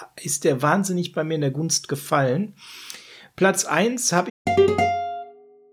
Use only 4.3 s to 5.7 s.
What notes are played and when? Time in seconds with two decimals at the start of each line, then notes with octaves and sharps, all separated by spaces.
4.47 F5
4.57 G4
4.68 G#4
4.78 F5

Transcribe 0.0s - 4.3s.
ist der wahnsinnig bei mir in der Gunst gefallen. Platz eins habe